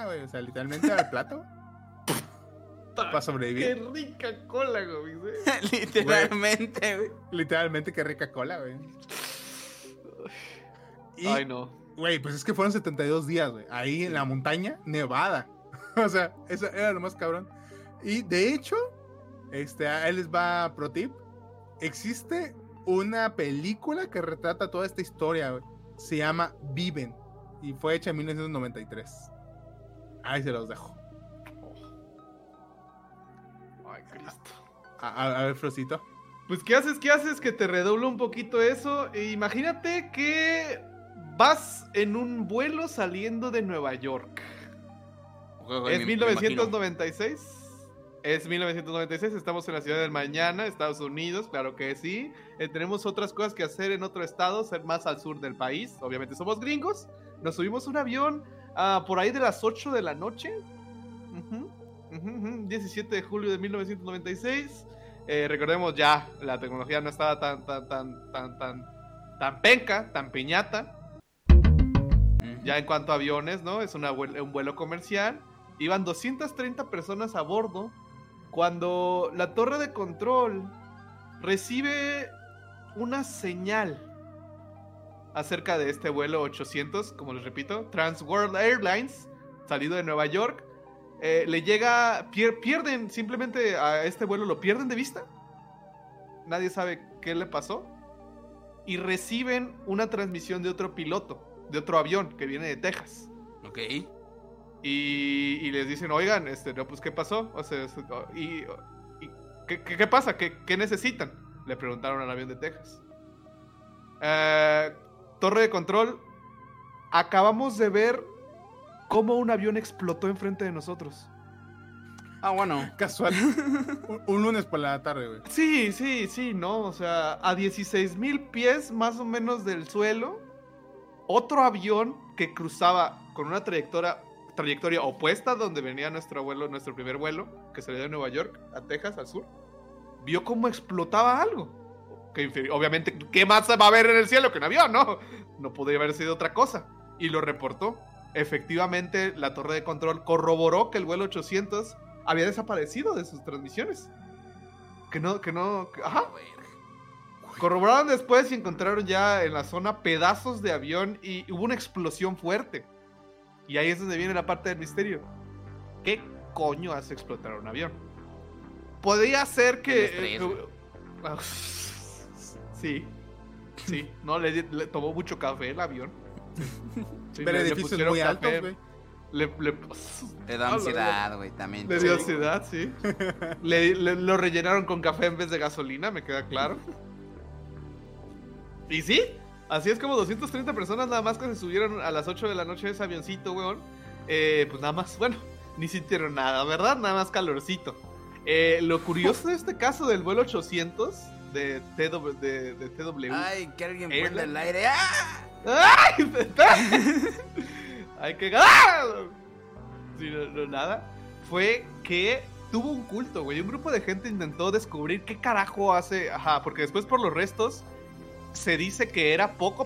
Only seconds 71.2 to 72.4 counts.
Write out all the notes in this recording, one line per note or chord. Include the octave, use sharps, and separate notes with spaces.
C#2
D#2
C4
C#3
G#1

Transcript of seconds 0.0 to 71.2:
güey. O sea, literalmente al plato. Para Qué sobrevivir. rica cola, güey. güey. Literalmente, güey. Literalmente, qué rica cola, güey. Y, Ay, no. Güey, pues es que fueron 72 días, güey. Ahí en la montaña, nevada. o sea, eso era lo más cabrón. Y de hecho, este, ahí les va pro tip. Existe una película que retrata toda esta historia. Se llama Viven. Y fue hecha en 1993. Ahí se los dejo. Ay, Cristo. A, a- a ver, Frosito. Pues, ¿qué haces? ¿Qué haces? Que te redobla un poquito eso. E imagínate que vas en un vuelo saliendo de Nueva York. Güey, ¿Es me- me imagino. 1996? Es 1996, estamos en la ciudad del mañana, Estados Unidos, claro que sí. Eh, tenemos otras cosas que hacer en otro estado, ser más al sur del país. Obviamente somos gringos. Nos subimos un avión ah, por ahí de las 8 de la noche. Ujú, ujú, ujú, 17 de julio de 1996. Eh, recordemos ya, la tecnología no estaba tan, tan, tan, tan, tan, tan penca, tan piñata.